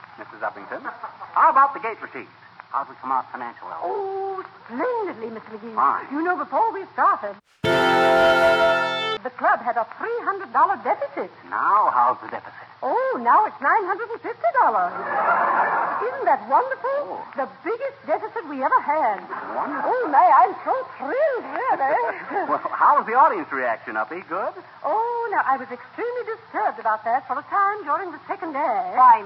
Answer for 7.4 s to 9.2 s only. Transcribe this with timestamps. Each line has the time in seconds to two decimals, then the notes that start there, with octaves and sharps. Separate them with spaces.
7.65 C3 F3 A4 E5 A#5 F6 F#6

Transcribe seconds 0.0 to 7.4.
Mrs. Uppington. How about the gate receipt? How'd we come out financially? oh, splendidly, Miss McGee. Fine. You know, before we started,